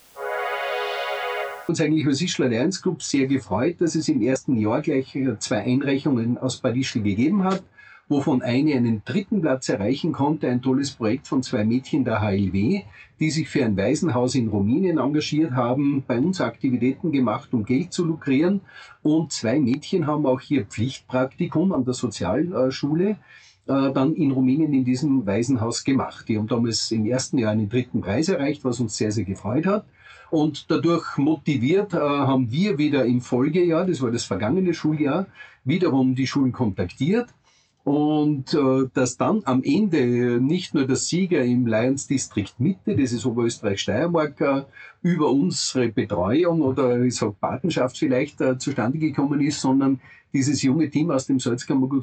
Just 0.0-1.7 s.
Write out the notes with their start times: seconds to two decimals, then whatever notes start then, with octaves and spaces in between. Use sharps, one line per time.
0.14 G#4 B4 C#5 D#5 F5 F#5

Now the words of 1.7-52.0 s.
uns eigentlich als Ischler Lions Club sehr gefreut, dass es im ersten Jahr gleich äh, zwei Einreichungen aus Bad Ischl gegeben hat, wovon eine einen dritten Platz erreichen konnte, ein tolles Projekt von zwei Mädchen der HLW, die sich für ein Waisenhaus in Rumänien engagiert haben, bei uns Aktivitäten gemacht, um Geld zu lukrieren. Und zwei Mädchen haben auch hier Pflichtpraktikum an der Sozialschule äh, dann in Rumänien in diesem Waisenhaus gemacht. Die haben damals im ersten Jahr einen dritten Preis erreicht, was uns sehr, sehr gefreut hat. Und dadurch motiviert äh, haben wir wieder im Folgejahr, das war das vergangene Schuljahr, wiederum die Schulen kontaktiert. Und äh, dass dann am Ende nicht nur der Sieger im Lions District Mitte, das ist Oberösterreich-Steiermark, äh, über unsere Betreuung oder ich sag Patenschaft vielleicht äh, zustande gekommen ist, sondern dieses junge Team aus dem Salzkammergut